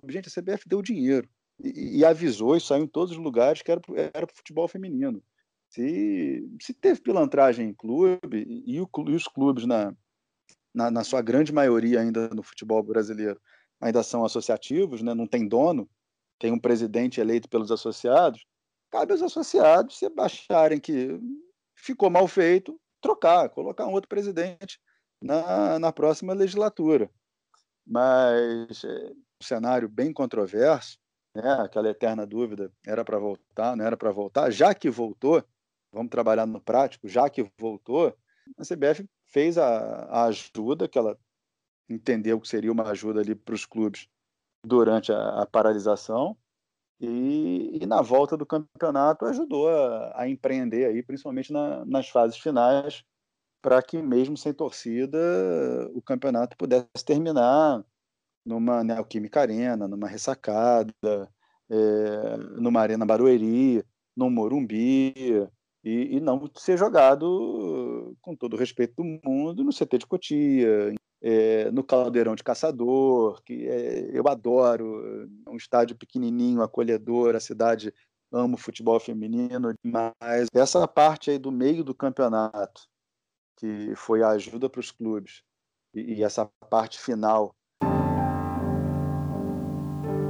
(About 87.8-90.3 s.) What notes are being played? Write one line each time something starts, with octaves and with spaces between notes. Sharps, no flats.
G1 F2 D3 G3 A5
G5
G1 F2 D3 G3
G1 F2 D3 G3
D3 G3 A4